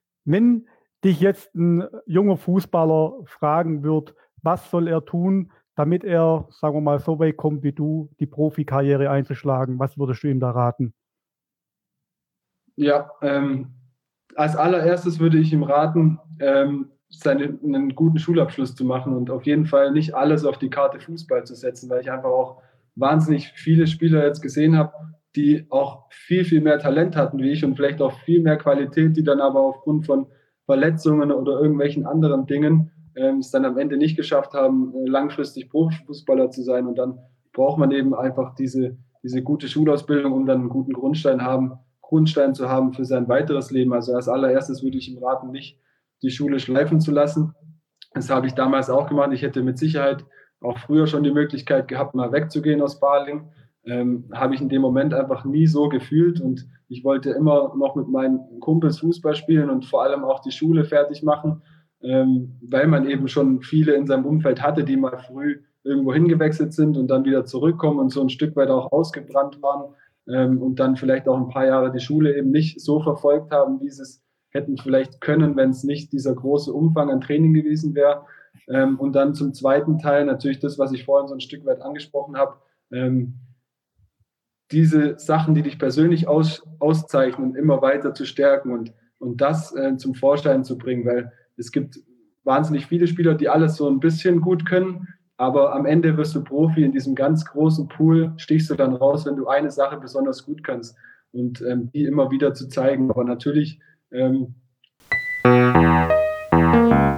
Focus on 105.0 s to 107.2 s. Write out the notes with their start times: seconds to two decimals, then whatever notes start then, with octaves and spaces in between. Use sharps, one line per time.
105.12 B6
105.45 B2
105.75 E2
106.10 D#5
106.52 E2
106.73 A#3
106.91 C#2